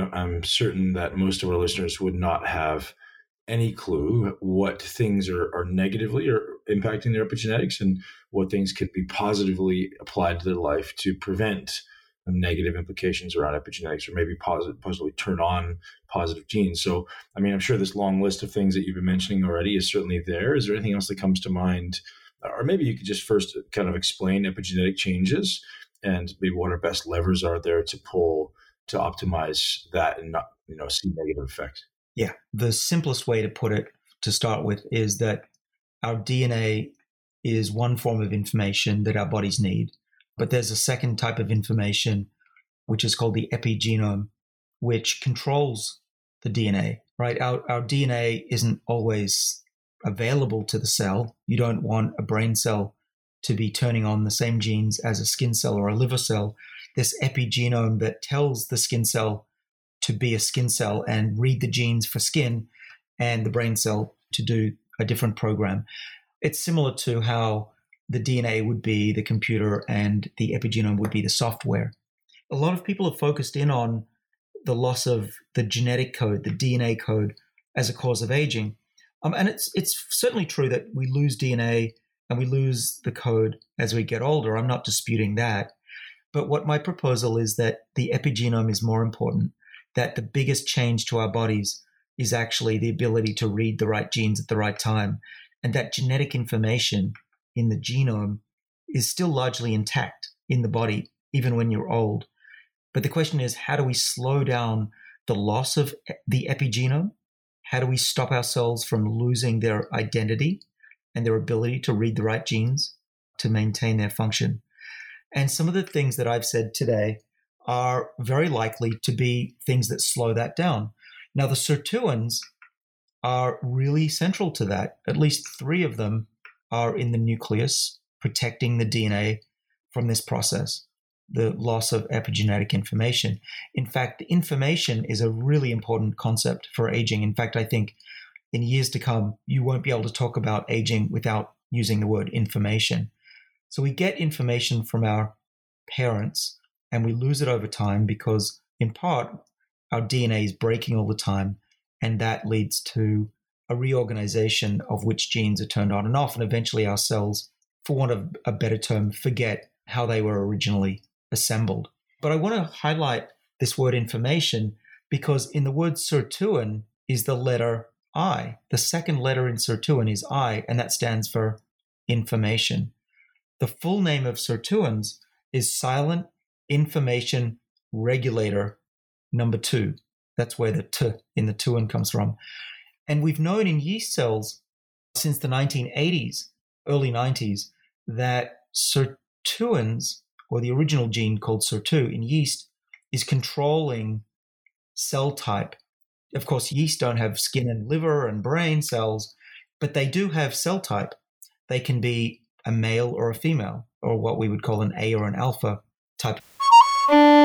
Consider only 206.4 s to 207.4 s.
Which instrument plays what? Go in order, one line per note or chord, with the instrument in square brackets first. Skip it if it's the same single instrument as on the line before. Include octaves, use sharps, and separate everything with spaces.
[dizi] C#6
A#5
C#6
[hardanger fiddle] D4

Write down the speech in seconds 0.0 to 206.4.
I'm certain that most of our listeners would not have any clue what things are, are negatively or impacting their epigenetics and what things could be positively applied to their life to prevent negative implications around epigenetics or maybe positive, positively turn on positive genes. So, I mean, I'm sure this long list of things that you've been mentioning already is certainly there. Is there anything else that comes to mind? Or maybe you could just first kind of explain epigenetic changes and maybe what our best levers are there to pull to optimize that and not, you know, see negative effects. Yeah. The simplest way to put it to start with is that our DNA is one form of information that our bodies need but there's a second type of information, which is called the epigenome, which controls the DNA, right? Our, our DNA isn't always available to the cell. You don't want a brain cell to be turning on the same genes as a skin cell or a liver cell. This epigenome that tells the skin cell to be a skin cell and read the genes for skin and the brain cell to do a different program. It's similar to how the DNA would be the computer and the epigenome would be the software. A lot of people have focused in on the loss of the genetic code, the DNA code, as a cause of aging. Um, and it's it's certainly true that we lose DNA and we lose the code as we get older. I'm not disputing that. But what my proposal is that the epigenome is more important, that the biggest change to our bodies is actually the ability to read the right genes at the right time. And that genetic information in the genome is still largely intact in the body, even when you're old. But the question is, how do we slow down the loss of the epigenome? How do we stop ourselves from losing their identity and their ability to read the right genes to maintain their function? And some of the things that I've said today are very likely to be things that slow that down. Now, the sirtuins are really central to that. At least three of them are in the nucleus, protecting the DNA from this process, the loss of epigenetic information. In fact, information is a really important concept for aging. In fact, I think in years to come, you won't be able to talk about aging without using the word information. So we get information from our parents and we lose it over time because, in part, our DNA is breaking all the time. And that leads to a reorganization of which genes are turned on and off. And eventually our cells, for want of a better term, forget how they were originally assembled. But I want to highlight this word information because in the word sirtuin is the letter I. The second letter in sirtuin is I, and that stands for information. The full name of sirtuins is silent information regulator number two. That's where the t in the tuin comes from. And we've known in yeast cells since the 1980s, early 90s, that sirtuins, or the original gene called SIR2 in yeast, is controlling cell type. Of course, yeast don't have skin and liver and brain cells, but they do have cell type. They can be a male or a female, or what we would call an A or an alpha type